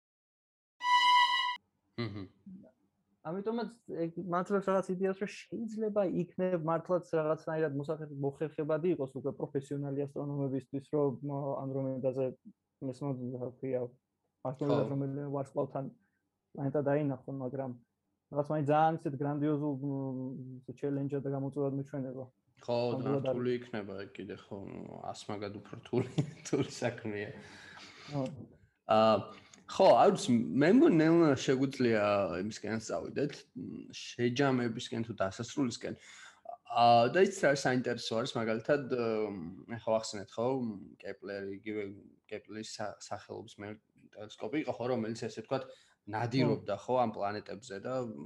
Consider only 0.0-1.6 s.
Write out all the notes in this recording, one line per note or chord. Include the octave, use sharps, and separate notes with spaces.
B5 C6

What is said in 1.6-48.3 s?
აჰა. ამიტომაც მართლაც რაღაც იდეას რომ შეიძლება იქნებ მართლაც რაღაცნაირად მოსახერხებადი მოხერხებადი იყოს უკვე პროფესიონალი ასტრონომებისთვის რომ ანდრომედაზე მესმოდა ხია ასტრონომები რომელიც ვარსკვლავთან პლანეტა დაინახონ მაგრამ რაღაც მაინც ძალიან ისეთ გრანდიოზულ ჩელენჯა და გამოწვევად მიჩვენება ხო ნამდვილი იქნება კიდე ხო ასმაგად უფრო რთული რთული საქმეა. აა ხო, არის მე მგონი შეგვიძლია იმისკენ წავიდეთ, შეჯამებისკენ თუ დასასრულისკენ. აა და ის რა საინტერესო არის მაგალითად ახლა ახსენეთ ხო, კეპლერი, იგივე კეპლერის სახელობის მე ტელესკოპი იყო ხო, რომელიც ესე ვთქვათ ნადირობდა ხო ამ პლანეტებზე და